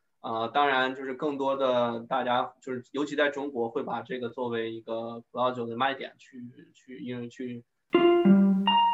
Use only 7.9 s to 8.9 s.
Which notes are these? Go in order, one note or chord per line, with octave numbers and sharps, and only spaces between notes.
F4
G3
A#5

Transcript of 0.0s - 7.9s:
啊，当然就是更多的大家就是，尤其在中国会把这个作为一个葡萄酒的卖点去去，因为去